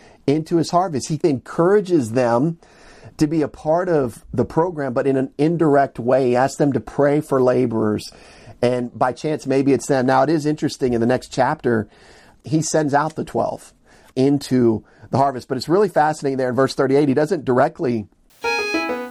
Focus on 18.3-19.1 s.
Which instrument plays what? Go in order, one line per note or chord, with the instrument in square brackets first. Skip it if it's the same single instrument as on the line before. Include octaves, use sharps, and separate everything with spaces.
[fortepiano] A#4 [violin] G#5
[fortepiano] G#4
E4
B3